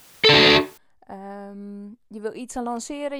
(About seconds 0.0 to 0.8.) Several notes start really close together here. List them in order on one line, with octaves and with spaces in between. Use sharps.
A4 D4 F#4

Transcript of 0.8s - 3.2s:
um, je wil iets aan lanceren.